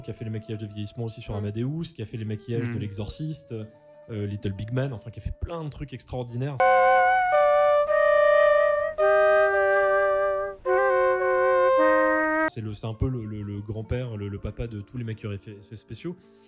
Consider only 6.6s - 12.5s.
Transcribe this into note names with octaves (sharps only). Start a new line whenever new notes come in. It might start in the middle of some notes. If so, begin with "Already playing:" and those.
Already playing: C5 F#5
D5
D5 D#5
G4 D#5
D5
F#4 C5
G4
F#4
C5
D#4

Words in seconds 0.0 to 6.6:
qui a fait les maquillages de vieillissement aussi sur Mm. Amadeus, qui a fait les maquillages de l'exorciste, euh, Little Big Man, enfin qui a fait plein de trucs extraordinaires.